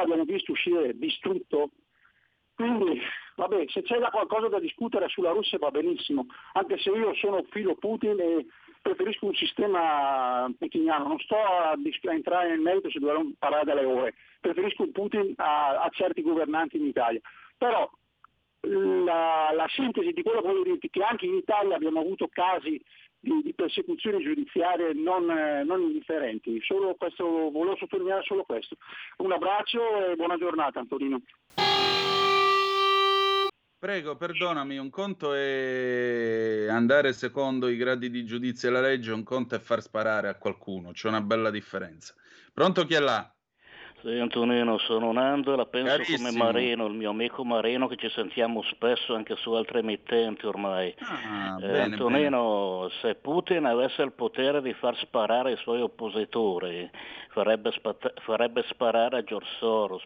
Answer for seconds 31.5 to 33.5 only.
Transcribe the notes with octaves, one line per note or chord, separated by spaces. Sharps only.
G4 G#5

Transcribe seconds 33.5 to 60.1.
Prego, perdonami, un conto è andare secondo i gradi di giudizio e la legge, un conto è far sparare a qualcuno, c'è una bella differenza. Pronto chi è là? Sì, Antonino, sono Nando, la penso Carissimo. come Marino, il mio amico Marino che ci sentiamo spesso anche su altre emittenti ormai. Ah, Eh, bene, Antonino, se Putin avesse il potere di far sparare ai suoi oppositori, farebbe, spat- farebbe sparare a George Soros,